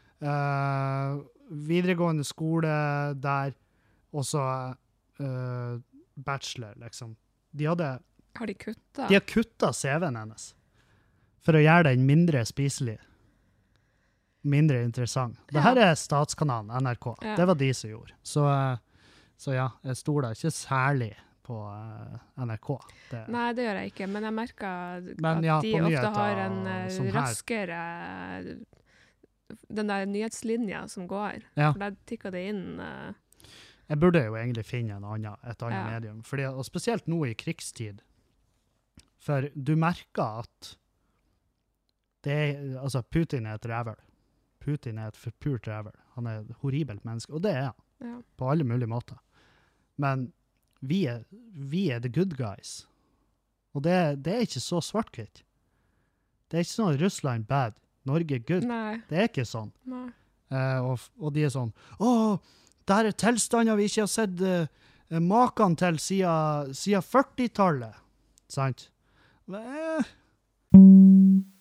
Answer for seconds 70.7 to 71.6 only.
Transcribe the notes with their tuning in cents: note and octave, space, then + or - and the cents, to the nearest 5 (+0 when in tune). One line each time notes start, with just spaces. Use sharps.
G3 -40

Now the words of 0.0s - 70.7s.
eh, videregående skole der, og så eh, bachelor, liksom. De, hadde, Har de kutta? de har kutta CV-en hennes for å gjøre den mindre spiselig. Mindre interessant. Ja. Det her er statskanalen, NRK. Ja. Det var de som gjorde. Så, eh, så ja, jeg stoler ikke særlig på eh, NRK. Det, Nei, det gjør jeg ikke, men jeg merker Men at ja, de på ofte har en eh, sånn her. raskere Den der nyhetslinja som går. Ja. For der tikker det inn eh, Jeg burde jo egentlig finne en annen, et annet Ja. medium, fordi, og spesielt nå i krigstid. For du merker at det er, altså Putin er et rævel. Putin er et forpult rævel. Han er et horribelt menneske, og det er han, ja. på alle mulige måter. Men vi er, vi er the good guys. Og det, det er ikke så svart-hvitt. Det er ikke sånn Russland bad, Norge good. Nei. Det er ikke sånn. Eh, og, og de er sånn Å, der er tilstander vi ikke har sett uh, maken til siden, siden 40-tallet. Sant? Eh,